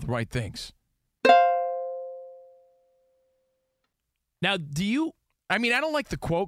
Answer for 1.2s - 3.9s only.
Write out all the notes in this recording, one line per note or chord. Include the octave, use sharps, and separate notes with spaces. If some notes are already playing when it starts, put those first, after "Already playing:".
C5 F5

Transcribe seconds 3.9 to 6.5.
Now, do you? I mean, I don't like the quote